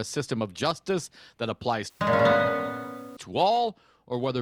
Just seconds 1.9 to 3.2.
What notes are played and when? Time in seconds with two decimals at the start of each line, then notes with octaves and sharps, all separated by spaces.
2.01 G#3
2.07 A#2
2.13 C#4
2.19 A#2
2.25 B3